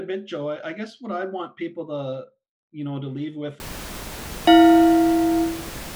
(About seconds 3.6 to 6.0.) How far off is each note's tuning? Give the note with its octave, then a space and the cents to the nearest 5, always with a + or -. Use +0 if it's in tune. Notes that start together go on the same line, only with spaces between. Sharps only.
E4 +0 F5 +0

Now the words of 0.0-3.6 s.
a bit, Joe. I, I guess what I want people to you know to leave with